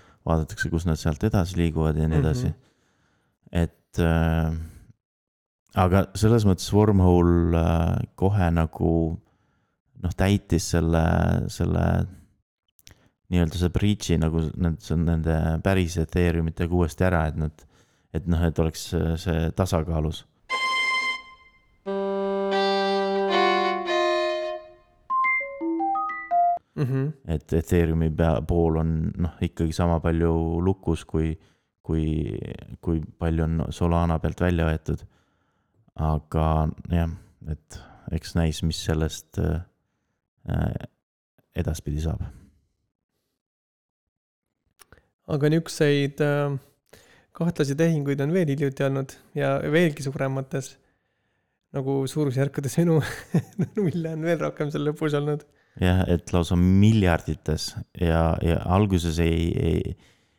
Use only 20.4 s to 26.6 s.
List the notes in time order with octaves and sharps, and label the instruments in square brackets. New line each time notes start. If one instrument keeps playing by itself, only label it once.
[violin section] C6
[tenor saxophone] G3
[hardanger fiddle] G4
F4 F#4
F4 D#5
[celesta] C6
C7
C#5
E4
G5
D#6
B6
F5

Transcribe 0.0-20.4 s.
vaadatakse, kus nad sealt edasi liiguvad ja nii edasi mm. -hmm. et aga selles mõttes Wormhole äh, kohe nagu noh, täitis selle, selle nii-öelda see breach'i nagu need, see on nende päris Ethereumitega uuesti ära, et nad, et noh, et oleks see tasakaalus